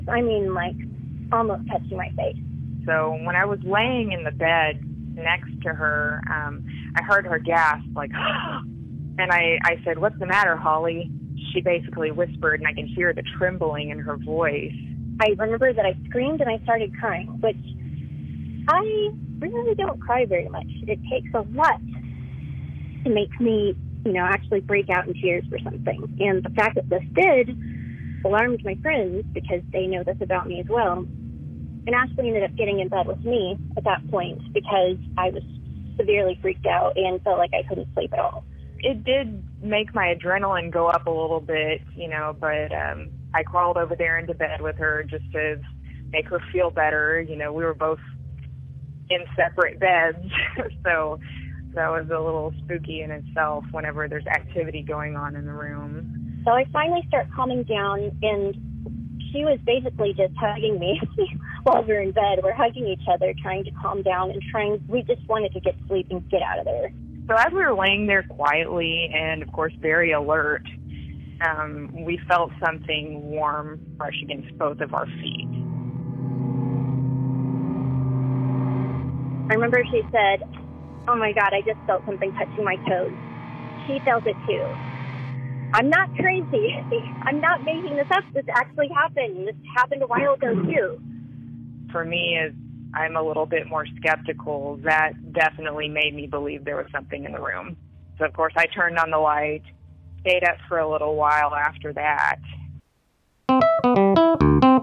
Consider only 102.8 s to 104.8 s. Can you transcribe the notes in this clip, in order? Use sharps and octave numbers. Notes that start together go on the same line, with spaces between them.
C4
E5
B3
G3
E4
D2
C4